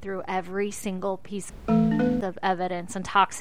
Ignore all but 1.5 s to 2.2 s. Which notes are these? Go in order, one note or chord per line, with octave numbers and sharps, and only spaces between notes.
E3 A3 A4
D4
B3 B4